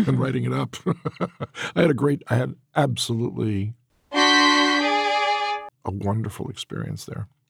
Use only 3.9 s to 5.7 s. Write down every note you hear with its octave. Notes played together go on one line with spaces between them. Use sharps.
D4 F#4 C6 G6 B6
G#4 D5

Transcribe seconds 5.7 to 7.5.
a wonderful experience there.